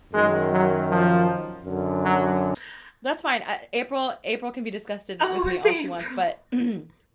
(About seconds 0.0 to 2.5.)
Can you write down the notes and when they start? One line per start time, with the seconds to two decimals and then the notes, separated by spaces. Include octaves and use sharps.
0.13 F#2 D#3 G#3
0.52 F#3
0.89 F3
1.65 F#2 D3
2.02 F#3